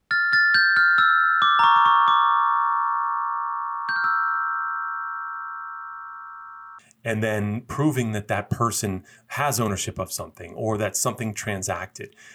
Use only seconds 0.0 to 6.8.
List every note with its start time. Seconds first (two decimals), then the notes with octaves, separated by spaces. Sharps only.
0.11 F6 A6
0.33 F6 A6
0.54 G6
0.77 F6
0.98 E6
1.42 D6
1.59 A#5
1.64 C#6
1.76 D6
1.86 C#6
2.08 D6
3.89 G6
3.96 F6
4.04 E6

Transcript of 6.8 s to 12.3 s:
and then proving that that person has ownership of something or that something transacted.